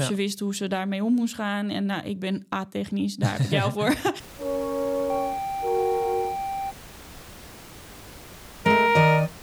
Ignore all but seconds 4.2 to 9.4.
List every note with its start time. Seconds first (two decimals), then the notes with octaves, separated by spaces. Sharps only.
4.40 C#4 A#4 C#5
5.10 G5
5.63 F#4 A#4
8.66 G#3 A3 A#4
8.95 D#3 D5 D#5